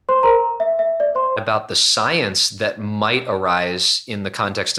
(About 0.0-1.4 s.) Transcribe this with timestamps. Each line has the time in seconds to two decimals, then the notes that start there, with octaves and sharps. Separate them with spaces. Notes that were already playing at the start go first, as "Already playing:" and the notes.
0.09 C5 C6
0.23 A#4 A#5
0.60 E5
0.79 E5
1.00 D5
1.15 C5 C6